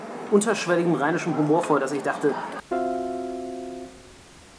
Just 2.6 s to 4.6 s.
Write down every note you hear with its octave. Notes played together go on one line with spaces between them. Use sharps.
C4 F4 F#4 C5 E5 F5